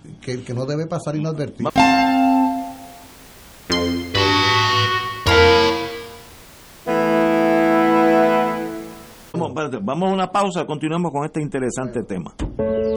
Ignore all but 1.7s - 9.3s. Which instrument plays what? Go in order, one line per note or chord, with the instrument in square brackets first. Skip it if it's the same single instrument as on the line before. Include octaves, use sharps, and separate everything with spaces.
[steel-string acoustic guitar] C4 F5 A5
[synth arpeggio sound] F2 C6
[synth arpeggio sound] G2 [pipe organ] F#4 [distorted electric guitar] B4 A5
[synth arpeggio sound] F2 [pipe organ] E4 [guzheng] A#4 F5 [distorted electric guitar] C#5 A5
[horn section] E3 A3 B3 E4